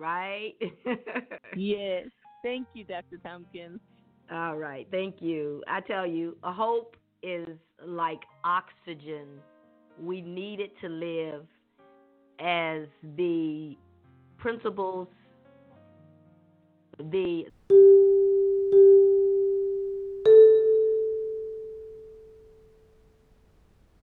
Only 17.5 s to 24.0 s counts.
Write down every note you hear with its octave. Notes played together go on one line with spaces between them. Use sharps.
G4
G4
A4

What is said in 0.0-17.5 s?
right? yes. Thank you, Dr. Tompkins. All right. Thank you. I tell you, a hope is like oxygen we needed to live as the principles, the